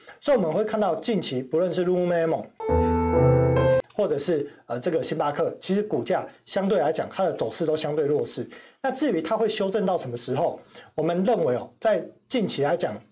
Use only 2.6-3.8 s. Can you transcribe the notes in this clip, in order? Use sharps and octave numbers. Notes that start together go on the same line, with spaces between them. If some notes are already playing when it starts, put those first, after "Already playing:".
Already playing: A4
E2
C3 E3
C5